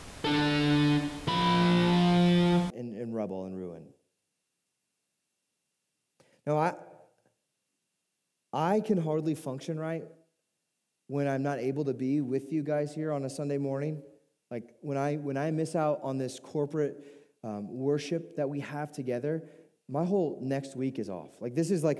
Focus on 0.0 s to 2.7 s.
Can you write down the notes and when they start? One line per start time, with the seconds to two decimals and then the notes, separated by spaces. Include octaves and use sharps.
0.25 D4 A4
1.28 F3 B5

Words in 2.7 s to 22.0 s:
in, in rubble and ruin. Now, I, I can hardly function right when I'm not able to be with you guys here on a Sunday morning Like when I when I miss out on this corporate um, worship that we have together, my whole next week is off. Like this is like